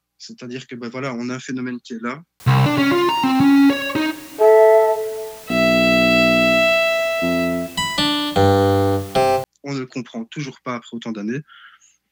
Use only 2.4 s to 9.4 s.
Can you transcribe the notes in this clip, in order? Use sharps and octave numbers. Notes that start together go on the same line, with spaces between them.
C2
D4
C#4
F4
A#5
C4
C#4
C#5
D#4
A4 E5
B1 E5
F2
B5
D4
G2
C3